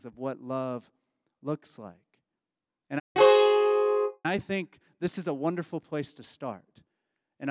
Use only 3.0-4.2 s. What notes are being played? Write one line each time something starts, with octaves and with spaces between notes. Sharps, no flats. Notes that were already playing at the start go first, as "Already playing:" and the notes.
F#4 G#4 C5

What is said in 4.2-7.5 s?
I think this is a wonderful place to start. And